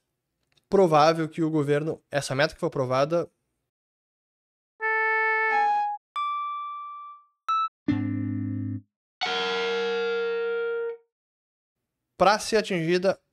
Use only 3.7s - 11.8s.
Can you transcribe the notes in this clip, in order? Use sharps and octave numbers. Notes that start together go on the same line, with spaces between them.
A4
G#5
D6
E6
G#2 C4 D4
A#4 F#5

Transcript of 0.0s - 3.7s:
provável que o governo, essa meta que foi aprovada,